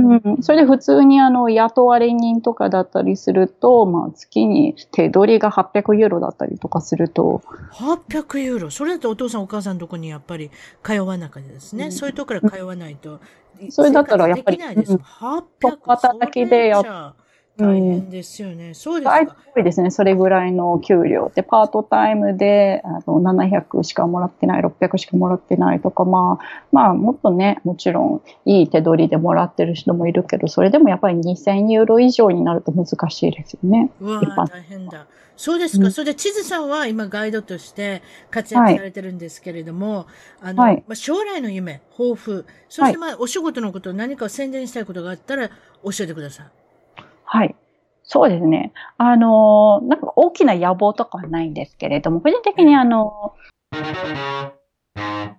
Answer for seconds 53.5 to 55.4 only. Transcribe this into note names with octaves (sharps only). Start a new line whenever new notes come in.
D#3
D#3
F#3
D#3
C#3
G#2